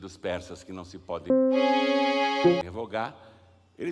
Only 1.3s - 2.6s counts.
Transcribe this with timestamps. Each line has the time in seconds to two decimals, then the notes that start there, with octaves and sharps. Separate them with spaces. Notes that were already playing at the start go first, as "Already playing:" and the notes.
Already playing: C4
1.53 C#4 G#4 C#5 G#5
2.44 F3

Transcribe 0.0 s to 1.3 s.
dos persas, que não se pode